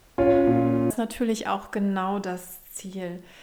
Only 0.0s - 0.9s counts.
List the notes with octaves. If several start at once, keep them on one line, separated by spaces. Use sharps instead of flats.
C#4 F4
A#2